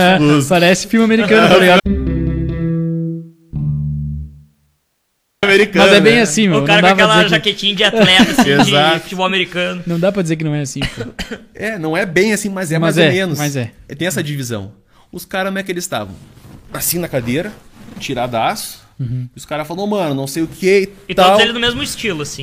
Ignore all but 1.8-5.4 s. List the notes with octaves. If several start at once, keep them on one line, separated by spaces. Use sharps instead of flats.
C2 C3 G3
E3
E3
E3
D2 D3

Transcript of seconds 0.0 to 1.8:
Parece filme americano, tá ligado?